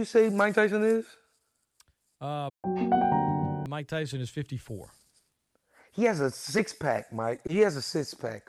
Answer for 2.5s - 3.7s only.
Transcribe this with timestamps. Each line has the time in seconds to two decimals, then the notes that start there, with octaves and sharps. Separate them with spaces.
2.64 F#3 G5
2.80 A#3
2.92 F#5
2.97 A#3 G5
3.12 D3 A#5
3.28 D3
3.43 D3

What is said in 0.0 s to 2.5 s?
say Mike Tyson is? Uh,